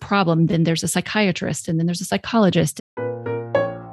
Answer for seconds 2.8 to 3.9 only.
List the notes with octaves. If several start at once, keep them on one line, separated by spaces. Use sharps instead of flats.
A#2 B4
A#2 A#4
A#1 C#5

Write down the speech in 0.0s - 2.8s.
problem, then there's a psychiatrist, and then there's a psychologist,